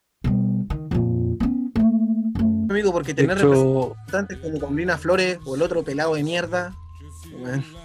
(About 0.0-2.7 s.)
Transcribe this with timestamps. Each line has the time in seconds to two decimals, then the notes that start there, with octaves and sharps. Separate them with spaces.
0.24 B2 G3
0.70 D#3
0.91 F2 A#2
1.40 B3 C#4
1.76 A3 A#3
2.35 F#2 A3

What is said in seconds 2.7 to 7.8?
amigo, porque tener hecho, representantes como con Lina Flores o el otro pelado de mierda. bueno,